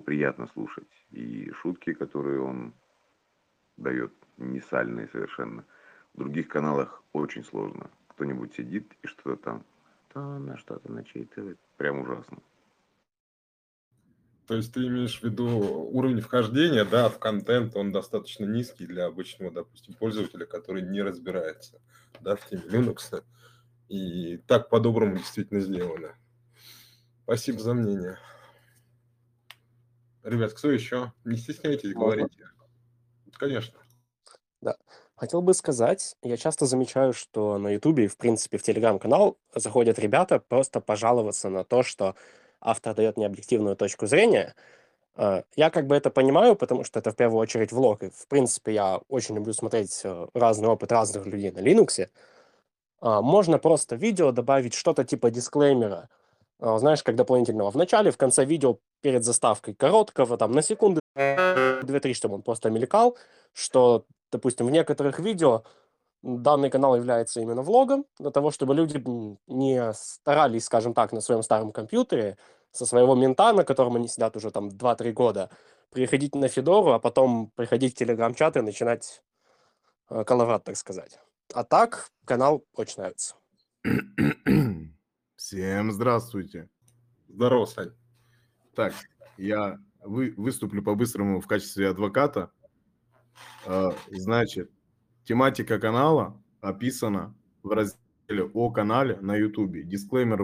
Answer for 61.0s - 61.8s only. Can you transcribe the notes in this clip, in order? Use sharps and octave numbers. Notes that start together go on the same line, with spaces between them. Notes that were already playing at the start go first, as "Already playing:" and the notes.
C#3
F#3
C3